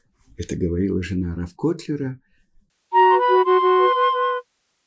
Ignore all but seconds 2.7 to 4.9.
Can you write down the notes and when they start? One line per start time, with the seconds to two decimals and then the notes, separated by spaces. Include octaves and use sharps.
2.93 F#4 A#5
3.09 B4 C6
3.18 B5
3.28 F#4
3.44 F#4 C6
3.61 F#4
3.79 B4
3.96 B4
4.12 B4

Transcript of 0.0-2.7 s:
это говорила жена Равкотлера,